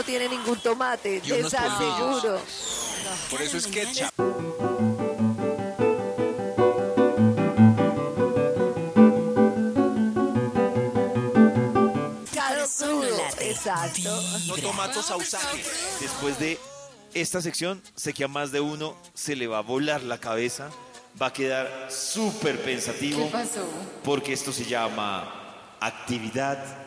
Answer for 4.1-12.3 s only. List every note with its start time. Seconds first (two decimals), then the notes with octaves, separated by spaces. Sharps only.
4.19 G3 B3 F#4
4.39 E3
4.59 G3 B3 F#4
4.78 A2
4.98 G3 D4 A4
5.18 A2
5.38 G3 D4 A4
5.58 G3
5.79 B3 E4 A4
5.98 G3
6.18 B3 E4 A4
6.38 G3
6.57 D4 F#4 B4
6.78 G3
6.97 D4 F#4 B4
7.17 A2
7.37 E3 G3 D4
7.57 A2
7.77 E3 G3 D4
7.96 D3
8.17 F#3 B3 F#4 B4
8.36 D3
8.56 F#3 B3 F#4 B4
8.76 E3
8.96 A3 D4 G4 B4
9.16 E3
9.36 A3 D4 G4 B4
9.56 A3
9.76 C#4 F#4
9.96 A3
10.16 C#4 F#4
10.35 B2
10.55 G3 B3
10.75 B2
10.95 G3 B3
11.15 B2
11.35 A3 D4 G4
11.55 B2
11.75 A3 D4 G4
11.95 D3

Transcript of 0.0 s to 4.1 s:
tiene ningún tomate. Y unos Les aseguro. por eso es ketchup.